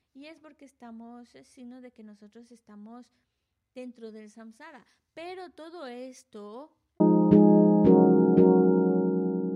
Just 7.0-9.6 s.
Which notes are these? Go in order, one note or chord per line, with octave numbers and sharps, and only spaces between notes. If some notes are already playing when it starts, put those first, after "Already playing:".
Already playing: F3 G#3 D#4 G#4
F3 G#3 D#4 G#4
F#3 C#4 F#4 A#4
F#3 C#4 F#4 A#4